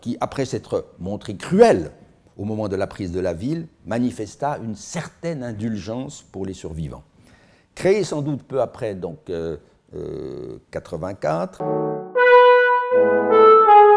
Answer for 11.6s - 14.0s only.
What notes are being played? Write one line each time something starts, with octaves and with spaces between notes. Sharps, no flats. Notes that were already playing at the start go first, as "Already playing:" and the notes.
Already playing: D#3 F#3 A3
B4
A2 G#3 B3 B4
A4
G#4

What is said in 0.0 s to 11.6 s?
qui, après s'être montré cruel au moment de la prise de la ville, manifesta une certaine indulgence pour les survivants. Créée sans doute peu après, donc 84, euh,